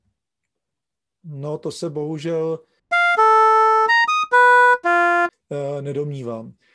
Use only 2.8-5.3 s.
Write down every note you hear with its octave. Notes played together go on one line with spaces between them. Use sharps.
F5
A4
A#5
D#6
B4
F4